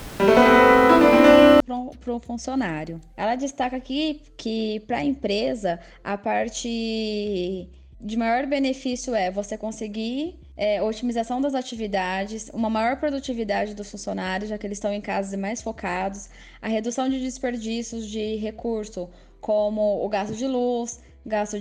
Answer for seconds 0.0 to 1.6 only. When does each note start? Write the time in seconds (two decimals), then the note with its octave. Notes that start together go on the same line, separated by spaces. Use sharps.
0.20 G3
0.28 A3
0.37 B3
0.46 C4
0.89 E4
1.01 D4
1.13 C4
1.24 D4